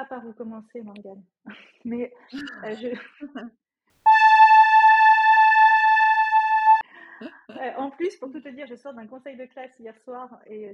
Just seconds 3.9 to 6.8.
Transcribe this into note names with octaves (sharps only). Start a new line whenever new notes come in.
A5
A5